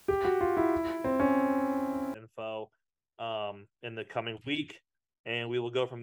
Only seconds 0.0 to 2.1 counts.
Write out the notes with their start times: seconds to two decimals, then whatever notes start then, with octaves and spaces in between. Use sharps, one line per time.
0.08 G4
0.25 F#4
0.41 F4
0.57 E4
1.04 C4
1.20 C#4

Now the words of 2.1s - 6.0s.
info um in the coming week and we will go from